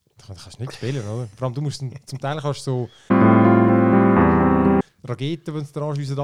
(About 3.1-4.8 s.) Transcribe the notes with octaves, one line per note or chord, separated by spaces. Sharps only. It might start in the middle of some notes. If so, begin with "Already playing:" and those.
Already playing: A2 G3 C4 F4
A2
F4
C4
G3
E2
C4
G3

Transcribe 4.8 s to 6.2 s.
Raketen, wenn sie dran Ja.